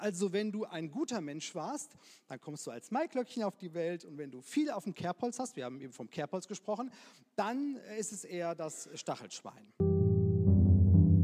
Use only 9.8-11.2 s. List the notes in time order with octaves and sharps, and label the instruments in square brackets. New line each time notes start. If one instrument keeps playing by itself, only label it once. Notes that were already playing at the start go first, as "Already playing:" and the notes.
Already playing: [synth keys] F#2 E3 [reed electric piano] G3 G4
[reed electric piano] A2
[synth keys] F#2 [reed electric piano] G3
[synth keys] E2
F#2
F#2
[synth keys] G2 [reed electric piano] E3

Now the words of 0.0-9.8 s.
Also wenn du ein guter Mensch warst, dann kommst du als Maiglöckchen auf die Welt. Und wenn du viel auf dem Kerbholz hast, wir haben eben vom Kerbholz gesprochen, dann ist es eher das Stachelschwein.